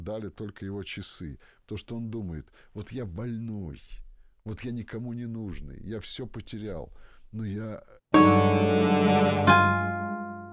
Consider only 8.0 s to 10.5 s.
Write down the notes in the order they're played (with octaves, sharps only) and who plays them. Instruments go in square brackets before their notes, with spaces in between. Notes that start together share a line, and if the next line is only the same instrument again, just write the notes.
[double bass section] G2 F#3 G#3 [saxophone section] D3 [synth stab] D#4 [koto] C#5
[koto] F4 G#5